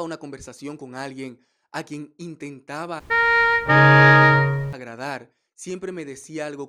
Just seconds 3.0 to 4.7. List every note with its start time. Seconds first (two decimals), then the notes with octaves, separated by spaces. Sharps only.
3.11 A#4
3.69 C#3 D#4 A#4 G#5